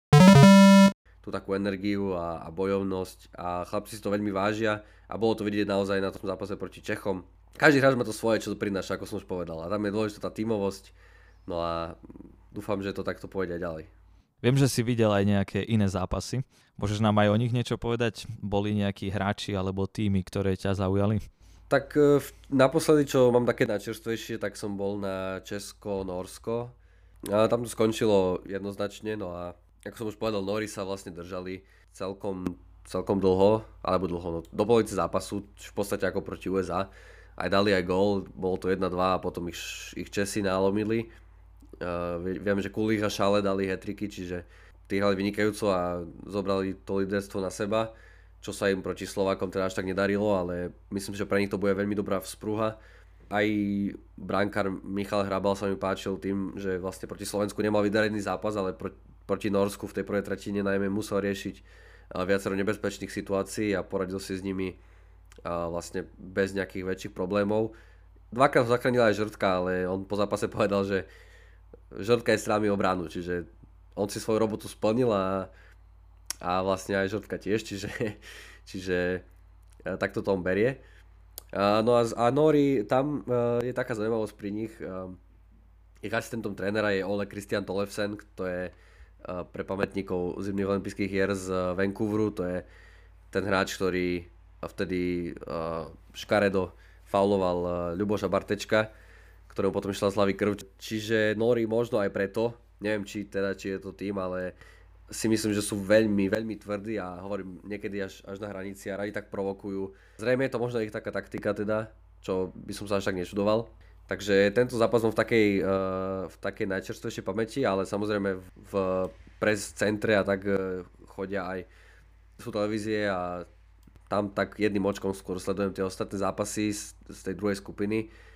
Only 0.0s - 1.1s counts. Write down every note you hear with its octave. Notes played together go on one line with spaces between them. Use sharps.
D3
F#3
G3
C#3
G3